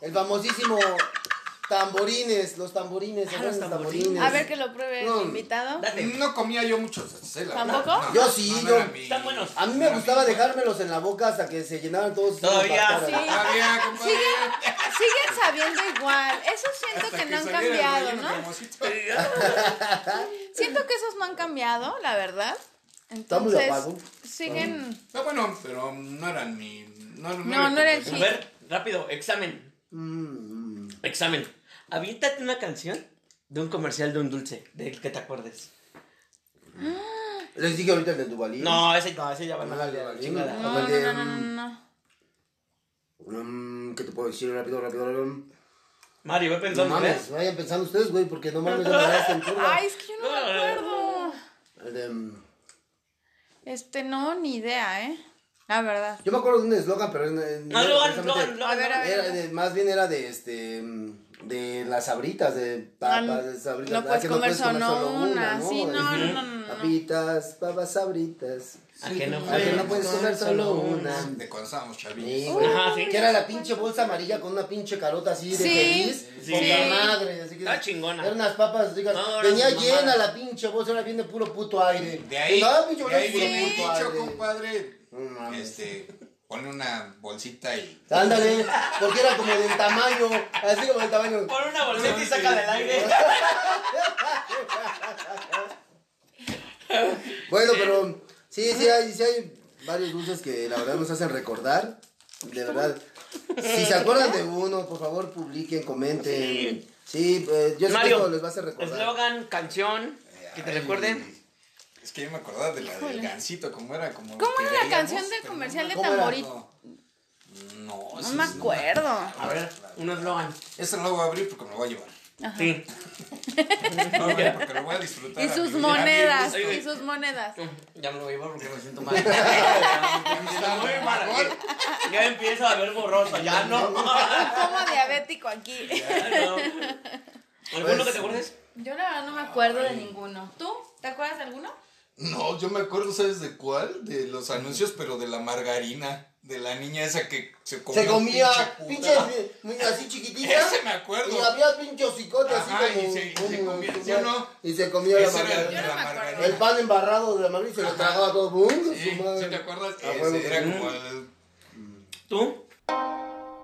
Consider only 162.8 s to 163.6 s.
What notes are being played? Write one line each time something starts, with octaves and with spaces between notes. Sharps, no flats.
C4 D#4